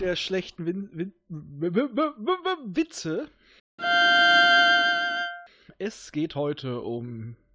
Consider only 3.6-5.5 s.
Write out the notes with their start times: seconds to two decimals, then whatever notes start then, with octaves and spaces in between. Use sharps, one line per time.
3.83 F5 G6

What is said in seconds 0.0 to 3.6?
der schlechten Win Win Witze.